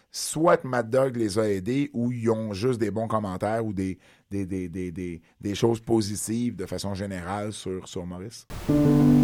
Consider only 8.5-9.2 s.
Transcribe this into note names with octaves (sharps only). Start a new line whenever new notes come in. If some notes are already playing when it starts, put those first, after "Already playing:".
D3 D4
D3 B3
B3